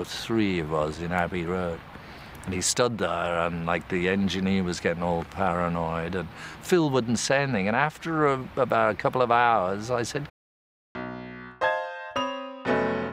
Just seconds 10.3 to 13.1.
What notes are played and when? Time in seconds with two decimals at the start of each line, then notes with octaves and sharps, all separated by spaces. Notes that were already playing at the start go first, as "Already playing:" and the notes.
10.95 B1
11.61 C5 D#5 F5 A5 G#6
12.16 C4 C#5 B5 D#6 F7
12.65 F1 F#3 A3 B3 C#4 D#5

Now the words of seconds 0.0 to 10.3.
3, it was, in Abbey Road. And he stood there, and like the engineer was getting all paranoid, and Phil wouldn't say anything. And after a, about a couple of hours, I said,